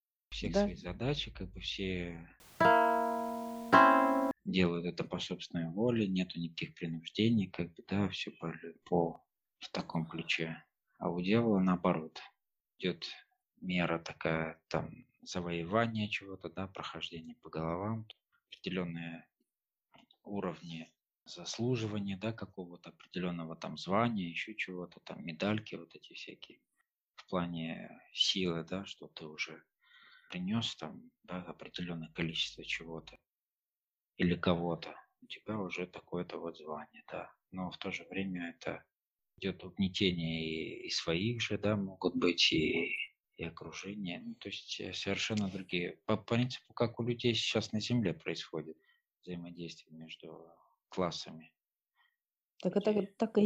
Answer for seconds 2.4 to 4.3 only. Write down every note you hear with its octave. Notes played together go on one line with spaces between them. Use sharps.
A#3 E4
C4 C#4 E4 C5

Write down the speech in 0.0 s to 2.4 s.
Всех да. свои задачи, как бы все